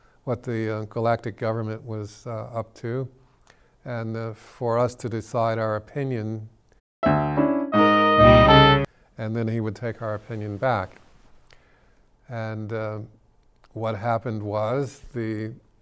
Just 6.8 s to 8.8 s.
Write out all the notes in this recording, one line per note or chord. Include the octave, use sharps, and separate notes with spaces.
D2 E5
C#4 D4 E4
G#2 A#4 D#5
C2 A#2 G3 D#4
C#3 A4